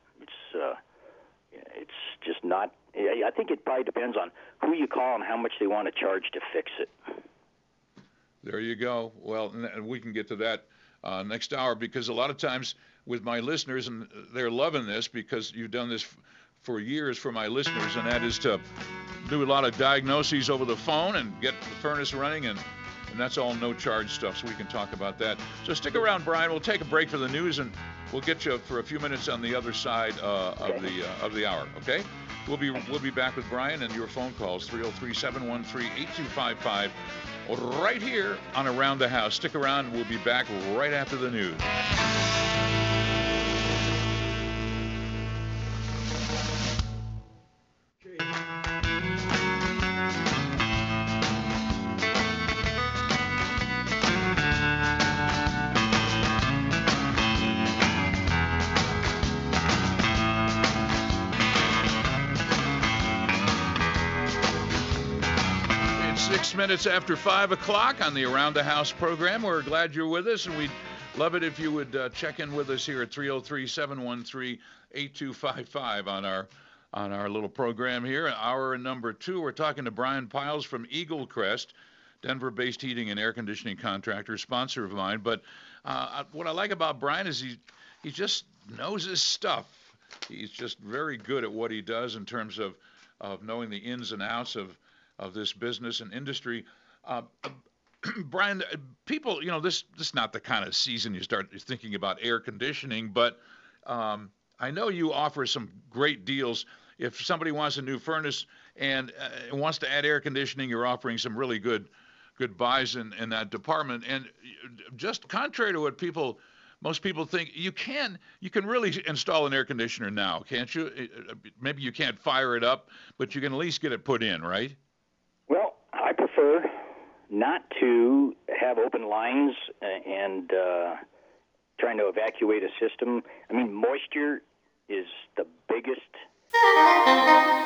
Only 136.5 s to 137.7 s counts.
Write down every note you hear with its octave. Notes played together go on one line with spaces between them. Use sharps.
A#4
G4
D#4
F4
C4
D#4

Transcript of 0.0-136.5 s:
It's uh, it's just not. I I think it probably depends on who you call and how much they want to charge to fix it. There you go. Well, and we can get to that uh, next hour because a lot of times with my listeners, and they're loving this because you've done this f- for years for my listeners, and that is to do a lot of diagnoses over the phone and get the furnace running and and that's all no charge stuff, so we can talk about that. So stick around, Brian. We'll take a break for the news, and we'll get you for a few minutes on the other side uh, of the uh, of the hour. Okay? We'll be we'll be back with Brian and your phone calls 303-713-8255 right here on Around the House. Stick around. We'll be back right after the news. Minutes after 5 o'clock on the Around the House program. We're glad you're with us, and we'd love it if you would uh, check in with us here at 303 713 8255 on our on our little program here. Hour number two, we're talking to Brian Piles from Eagle Crest, Denver based heating and air conditioning contractor, sponsor of mine. But uh, what I like about Brian is he, he just knows his stuff. He's just very good at what he does in terms of, of knowing the ins and outs of of this business and industry. Uh, Brian, people, you know, this this is not the kind of season you start thinking about air conditioning, but um, I know you offer some great deals. If somebody wants a new furnace and uh, wants to add air conditioning, you're offering some really good good buys in, in that department. And just contrary to what people most people think, you can you can really install an air conditioner now, can't you? Maybe you can't fire it up, but you can at least get it put in, right? Prefer not to have open lines and uh, trying to evacuate a system. I mean, moisture is the biggest